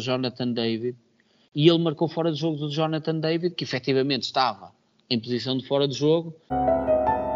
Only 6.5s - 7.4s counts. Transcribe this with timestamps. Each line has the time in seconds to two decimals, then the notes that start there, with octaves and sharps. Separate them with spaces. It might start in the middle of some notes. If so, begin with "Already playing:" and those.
Already playing: C#2 C3 C4 F#5
6.68 E5
6.87 D#5
7.07 A5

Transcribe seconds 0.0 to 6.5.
Jonathan David, e ele marcou fora de jogo do Jonathan David, que efetivamente estava em posição de fora de jogo,